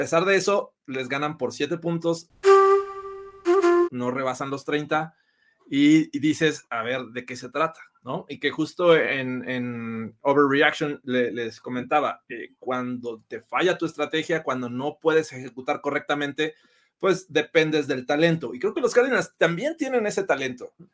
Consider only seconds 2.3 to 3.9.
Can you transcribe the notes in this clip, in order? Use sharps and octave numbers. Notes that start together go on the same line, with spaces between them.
G4
F4
G4
F4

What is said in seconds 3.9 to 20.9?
no rebasan los 30? Y, dices, a ver, ¿de qué se trata? ¿no? Y que justo en, Overreaction les comentaba, eh, cuando te falla tu estrategia, cuando no puedes ejecutar correctamente, pues dependes del talento. Y creo que los Cardinals también tienen ese talento.